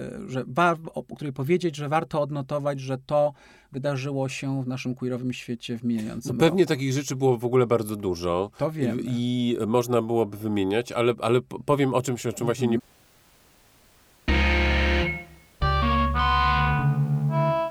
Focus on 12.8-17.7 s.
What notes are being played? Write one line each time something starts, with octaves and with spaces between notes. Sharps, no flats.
C#2 F3 D#4
C#2 G4 D5
A#3 C#5
D2 B3 C6
C#3
E4